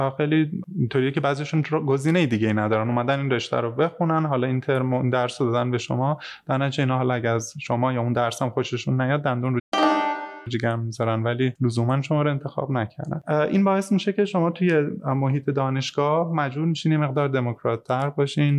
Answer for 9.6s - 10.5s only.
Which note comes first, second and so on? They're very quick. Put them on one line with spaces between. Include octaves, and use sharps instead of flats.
G4 D#4 D4